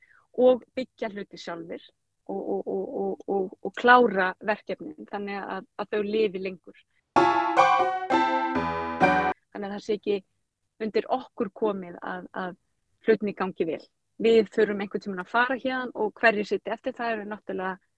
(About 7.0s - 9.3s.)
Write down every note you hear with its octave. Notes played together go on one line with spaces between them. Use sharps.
E4 F4 G#5 A5 C#6
C5 F#5 G5 B5 C#6 D6
F#4
C4 E4 A5
E2
E2 F#3 D4 F#4 G6 D7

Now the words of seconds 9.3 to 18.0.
Þannig að það sé ekki undir okkur komið að, að hlutni gangi vel. Við þurfum einhvern tímun að fara hérna og hverju sitt eftir það eru náttúrulega